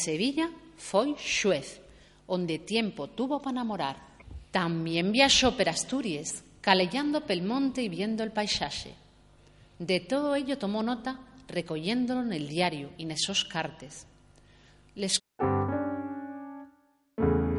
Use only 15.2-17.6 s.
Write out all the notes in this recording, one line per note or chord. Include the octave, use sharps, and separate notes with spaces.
G2 D3 C4 G4 A4 F#5
C#4 D4
E2 C#3 A3